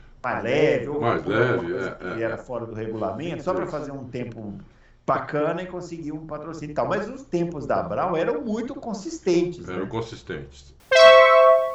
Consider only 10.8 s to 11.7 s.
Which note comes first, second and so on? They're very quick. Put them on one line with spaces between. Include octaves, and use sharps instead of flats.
C5 E5 C#6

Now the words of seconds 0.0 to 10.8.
Mais leve, ou mais leve, é, que é, era fora do regulamento, só para fazer um tempo bacana e conseguir um patrocínio e tal. Mas os tempos da Brau eram muito consistentes. Eram né? consistentes.